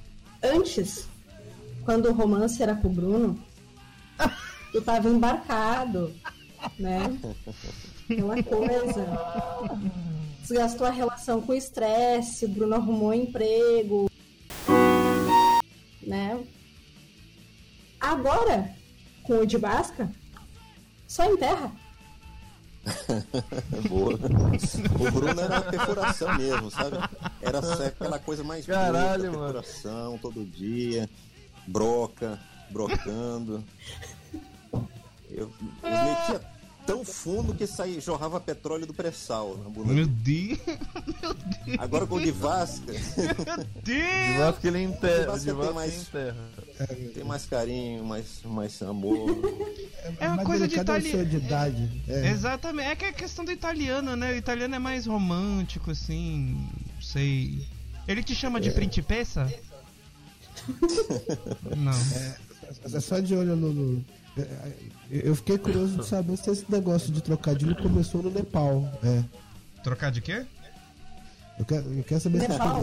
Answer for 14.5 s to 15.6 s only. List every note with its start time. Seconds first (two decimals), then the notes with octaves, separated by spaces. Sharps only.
14.68 G#2 F#3 B3 D4 D#4 F#4 C#6
15.29 A#5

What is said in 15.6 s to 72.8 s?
né? Agora, com o de Basca, só enterra. Boa. O Bruno era perfuração mesmo, sabe? Era aquela coisa mais Caralho, bruta, perfuração todo dia, broca, brocando. Eu, eu metia tão fundo que saía, jorrava petróleo do pré-sal na bunda. Meu Deus. Agora com o de Vasca, De Deus. Vasco ele enterra. De Vasco De tem Vasco mais- enterra. tem mais carinho, mais, mais amor. É uma mais coisa de delicado é o de. É. Exatamente. É que é questão do italiano, né? O italiano é mais romântico, assim. Não sei. Ele te chama de principessa? Não. É só de olho no. No- é, Eu fiquei curioso de saber se esse negócio de trocadilho começou no Nepal. É. Trocar de quê? Eu quero, eu quero saber se Nepal.